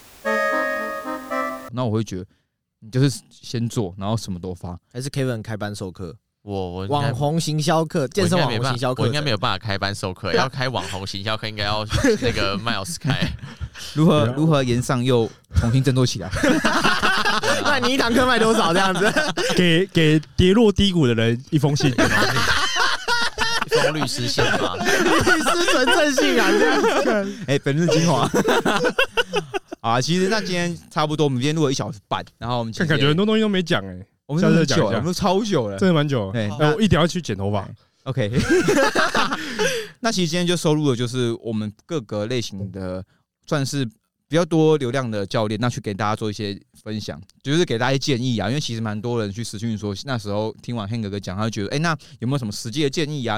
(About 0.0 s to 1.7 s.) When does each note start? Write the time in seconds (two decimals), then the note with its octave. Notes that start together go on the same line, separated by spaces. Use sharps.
0.25 A3 C#5 D#5
0.52 C4 D#4
0.78 A3
1.04 C4 D#4
1.30 C4 D5 E5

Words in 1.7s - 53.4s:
那我会觉得你就是先做，然后什么都发。还是 Kevin 开班授课，我我网红行销课，健身网红行销课，我应该没有办法开班授课， 要开网红行销课，应该要 那个 Miles 开。如何如何延上又重新振作起来？那你一堂课卖多少这样子？给给跌落低谷的人一封信，一封律师信吗？律师纯正信啊，这样子。哎、本日精华啊，其实那今天差不多，我们今天录了一小时半，然后我们看感觉很多东西都没讲哎，我们录很久了，下次讲一下我们超久了。真的蛮久。对，那我一定要去剪头发。OK，那其实今天就收录的就是我们各个类型的，算是比较多流量的教练，那去给大家做一些分享，就是给大家一建议啊。因为其实蛮多人去私讯说，那时候听完 Han 哥哥讲，他就觉得，哎、那有没有什么实际的建议啊？